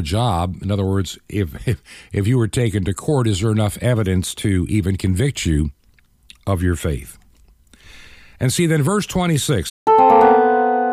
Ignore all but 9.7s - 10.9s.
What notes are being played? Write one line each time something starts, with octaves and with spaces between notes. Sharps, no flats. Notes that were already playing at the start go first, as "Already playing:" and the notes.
A4
C4
A#3
B3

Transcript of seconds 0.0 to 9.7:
job. In other words, if, if, if you were taken to court, is there enough evidence to even convict you of your faith? And see, then verse 26